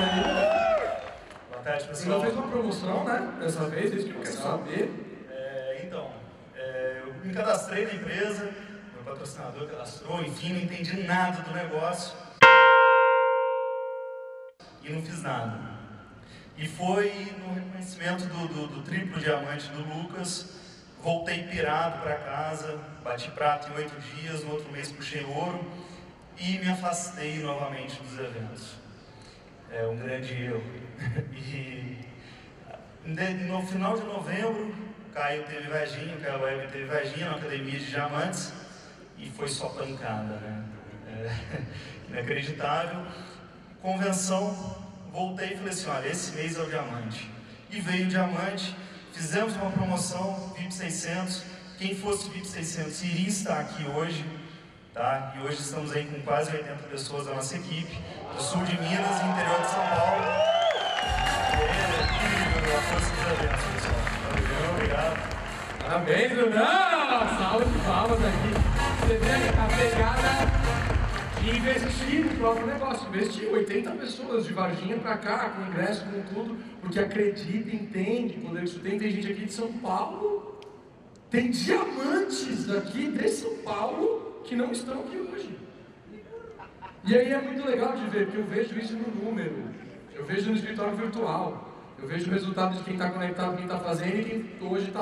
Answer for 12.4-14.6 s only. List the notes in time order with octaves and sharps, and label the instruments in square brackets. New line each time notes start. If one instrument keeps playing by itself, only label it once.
[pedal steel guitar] A#4 C5